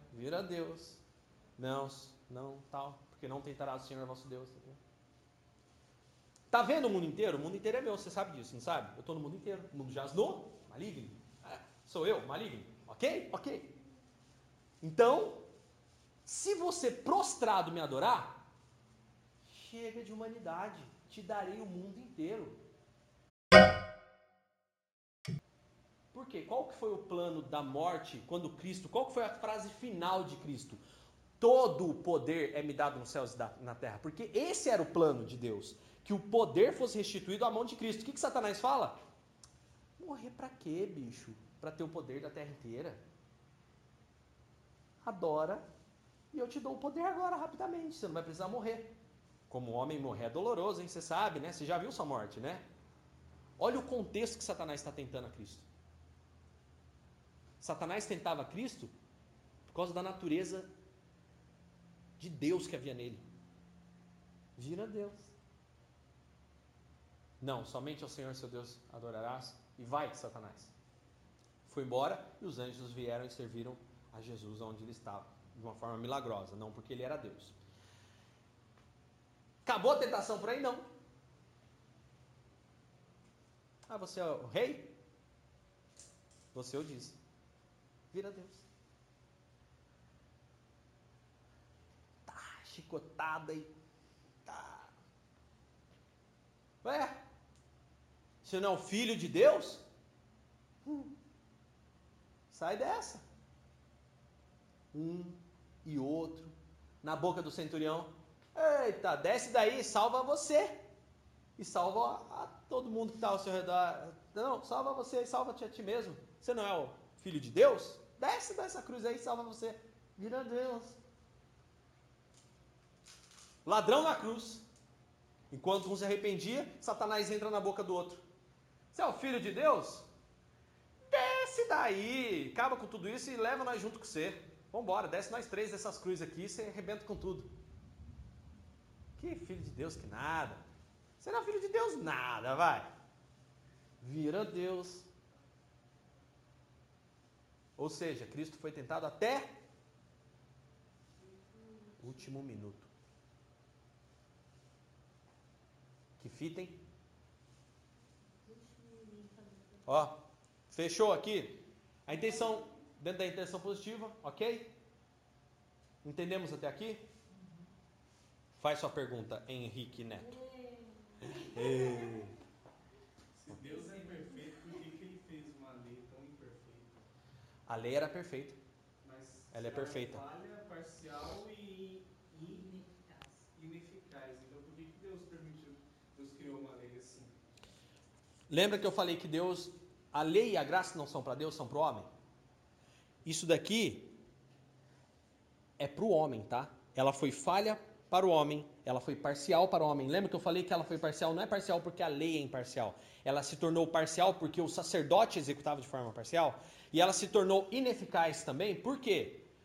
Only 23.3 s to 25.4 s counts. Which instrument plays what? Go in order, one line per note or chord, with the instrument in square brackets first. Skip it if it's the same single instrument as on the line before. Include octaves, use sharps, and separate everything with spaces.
[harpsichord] C5 D#5 F5 F#5